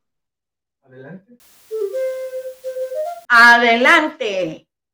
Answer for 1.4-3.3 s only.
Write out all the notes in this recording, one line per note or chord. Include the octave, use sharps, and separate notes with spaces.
A4
G4
C5
C5
C5
D#5
F5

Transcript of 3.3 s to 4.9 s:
Adelante.